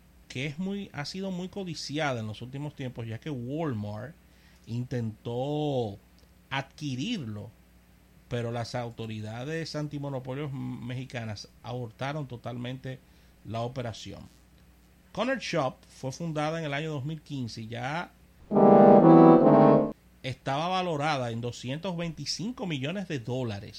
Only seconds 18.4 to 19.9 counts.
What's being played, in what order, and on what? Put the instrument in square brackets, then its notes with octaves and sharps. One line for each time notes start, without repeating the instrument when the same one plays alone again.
[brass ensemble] E2 D3 E3 G3 G#3 A#3
E3 F#3 G3 B3 C4 E4
D3 D#3 G#3 A3 C4 D4